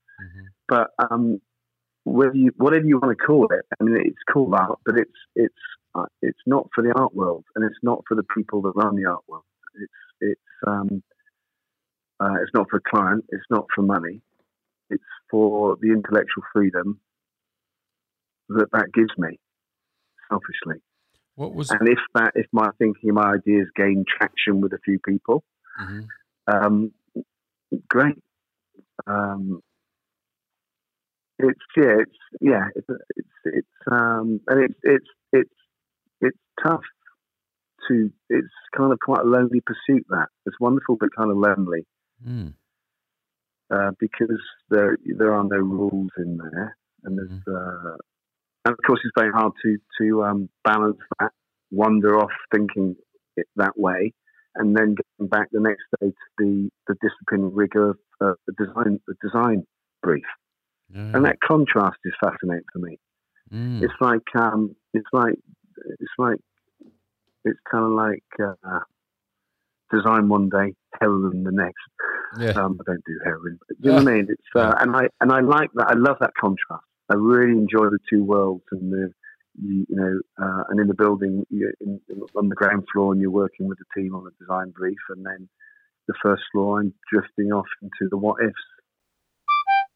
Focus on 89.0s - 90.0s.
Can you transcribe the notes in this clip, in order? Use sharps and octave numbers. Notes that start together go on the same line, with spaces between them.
D6
G5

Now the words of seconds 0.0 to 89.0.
Mm-hmm. But um, whether you, whatever you want to call it, I mean, it's called art, but it's it's uh, it's not for the art world, and it's not for the people that run the art world. It's it's um, uh, it's not for a client. It's not for money. It's for the intellectual freedom that that gives me, selfishly. What was and if that if my thinking, my ideas gain traction with a few people, mm-hmm. um, great. Um, it's yeah, it's yeah, it's it's it's um, and it's it's it's it's tough to. It's kind of quite a lonely pursuit. That it's wonderful, but kind of lonely. Mm. Uh, because there there are no rules in there, and there's mm-hmm. uh, and of course it's very hard to to um, balance that, wander off thinking it that way, and then getting back the next day to the the discipline and rigor of uh, the design the design brief, mm. and that contrast is fascinating for me. Mm. It's like um, it's like it's like it's kind of like uh, design one day, heroin the next. Yeah. Um, I don't do heroin. But you yeah. know what I mean? It's uh, and I and I like that. I love that contrast. I really enjoy the two worlds and the you, you know uh, and in the building in, on the ground floor and you're working with the team on a design brief and then the first floor I'm drifting off into the what ifs